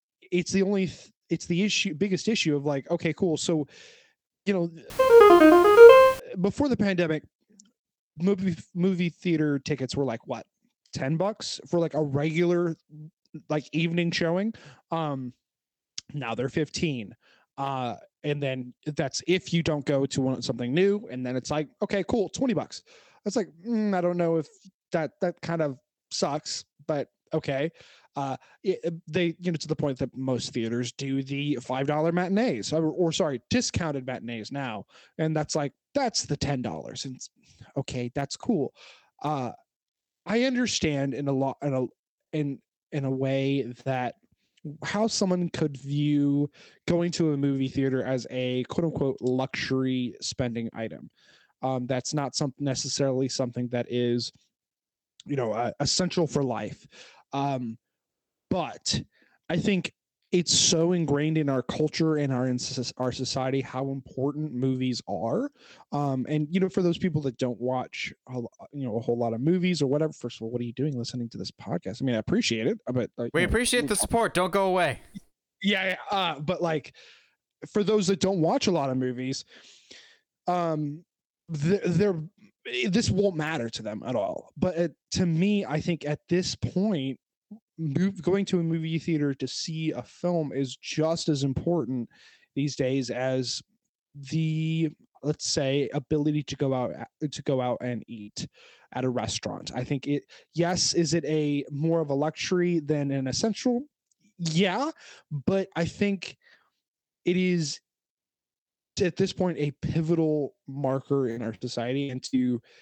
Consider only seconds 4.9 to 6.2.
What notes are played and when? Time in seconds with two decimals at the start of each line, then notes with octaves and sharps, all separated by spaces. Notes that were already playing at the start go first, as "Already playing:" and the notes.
4.99 C5
5.09 A#4
5.20 G#4
5.29 F4
5.40 D#4
5.52 F4
5.64 G#4
5.77 A#4
5.89 C5